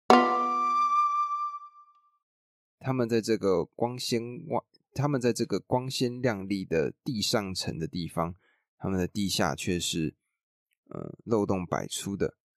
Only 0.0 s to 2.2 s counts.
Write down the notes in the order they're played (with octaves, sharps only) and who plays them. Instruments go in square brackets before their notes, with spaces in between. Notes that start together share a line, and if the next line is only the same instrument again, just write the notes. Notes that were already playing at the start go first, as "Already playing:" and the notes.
[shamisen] B3 F4 [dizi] D6